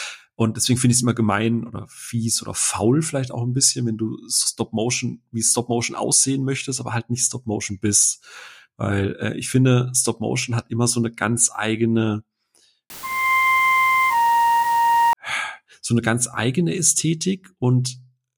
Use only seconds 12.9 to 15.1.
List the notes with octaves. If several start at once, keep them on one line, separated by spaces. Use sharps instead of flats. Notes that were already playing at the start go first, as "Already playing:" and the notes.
C6
A#5
A#5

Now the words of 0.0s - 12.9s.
Und deswegen finde ich es immer gemein oder fies oder faul vielleicht auch ein bisschen, wenn du Stop Motion, wie Stop Motion aussehen möchtest, aber halt nicht Stop Motion bist. Weil äh, ich finde, Stop Motion hat immer so eine ganz eigene,